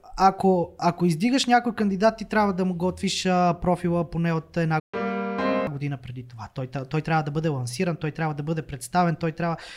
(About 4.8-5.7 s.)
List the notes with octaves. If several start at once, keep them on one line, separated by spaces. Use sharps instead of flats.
G3 A#3
G#3 C4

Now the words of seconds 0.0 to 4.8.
ако, ако издигаш някой кандидат, ти трябва да му готвиш а, профила поне от една